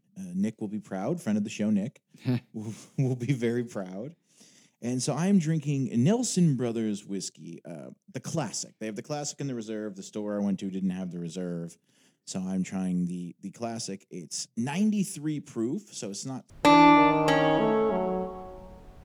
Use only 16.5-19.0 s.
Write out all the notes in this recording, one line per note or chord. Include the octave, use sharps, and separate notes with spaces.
E3 D4
D#3
C#4
A3
F#3